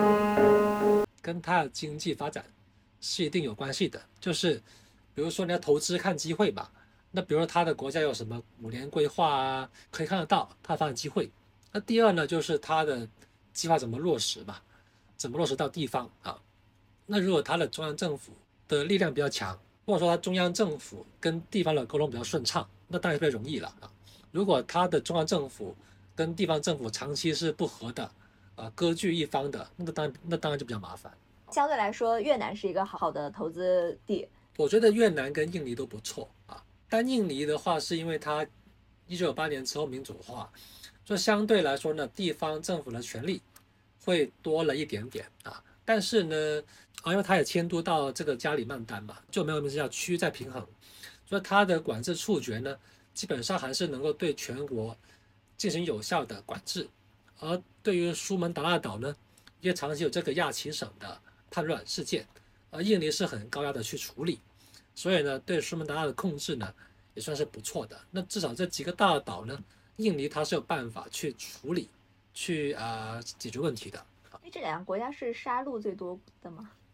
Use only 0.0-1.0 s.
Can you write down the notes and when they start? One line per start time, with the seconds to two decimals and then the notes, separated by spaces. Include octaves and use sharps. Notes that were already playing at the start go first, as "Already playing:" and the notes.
Already playing: G#3 G#4
0.37 G#3 G#4
0.80 G#3 G#4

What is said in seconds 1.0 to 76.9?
跟他的经济发展。是一定有关系的，就是比如说你要投资看机会吧，那比如说他的国家有什么五年规划啊，可以看得到他发展机会。那第二呢，就是他的计划怎么落实嘛，怎么落实到地方啊？那如果他的中央政府的力量比较强，或者说他中央政府跟地方的沟通比较顺畅，那当然比较容易了啊。如果他的中央政府跟地方政府长期是不和的，啊，割据一方的，那当然那当然就比较麻烦。相对来说，越南是一个好的投资地。我觉得越南跟印尼都不错啊，但印尼的话是因为它一九九八年之后民主化，所以相对来说呢，地方政府的权力会多了一点点啊。但是呢，啊，因为他也迁都到这个加里曼丹嘛，就没有名字叫区在平衡，所以他的管制触觉呢，基本上还是能够对全国进行有效的管制。而对于苏门答腊岛呢，因为长期有这个亚齐省的叛乱事件，而印尼是很高压的去处理，所以呢，对苏门答腊的控制呢也算是不错的。那至少这几个大岛呢，印尼它是有办法去处理、去啊解决问题的。因为这两个国家是杀戮最多的吗？